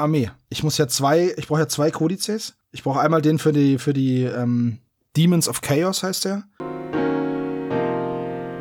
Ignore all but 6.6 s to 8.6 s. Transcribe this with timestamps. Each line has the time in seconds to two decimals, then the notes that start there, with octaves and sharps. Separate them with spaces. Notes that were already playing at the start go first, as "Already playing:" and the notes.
Already playing: D#3 F#3 C4 F4
6.93 D#3 F#3 A#3 C#4
7.70 C3 F3 A#3 D#4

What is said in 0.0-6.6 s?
Armee. Ich muss ja zwei, ich brauche ja zwei Kodizes. Ich brauche einmal den für die für die ähm, Demons of Chaos heißt der